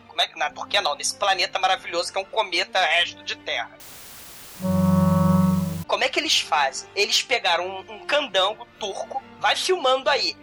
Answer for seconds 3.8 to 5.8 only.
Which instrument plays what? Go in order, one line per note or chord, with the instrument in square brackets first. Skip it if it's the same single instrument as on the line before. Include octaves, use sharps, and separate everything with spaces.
[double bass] F#2 E3 [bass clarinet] F#3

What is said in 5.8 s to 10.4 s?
Como é que eles fazem? Eles pegaram um, um candango turco, vai filmando aí.